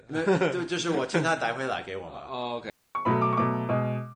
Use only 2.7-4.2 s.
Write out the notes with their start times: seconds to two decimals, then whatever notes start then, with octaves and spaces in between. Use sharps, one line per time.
2.95 C#6
3.05 B2 F#3 A3 B5
3.21 D6
3.33 C#6
3.37 B2 F#3 A3 D6
3.69 B2 G#3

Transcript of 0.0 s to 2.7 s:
那就就是我请他带回来给我嘛。哦，OK。